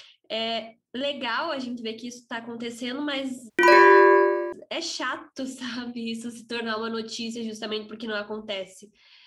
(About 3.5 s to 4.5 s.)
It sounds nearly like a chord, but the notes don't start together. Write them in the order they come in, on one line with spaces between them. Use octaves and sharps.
F4 B5 D5 G4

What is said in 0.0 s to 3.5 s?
é legal a gente ver que isso está acontecendo, mas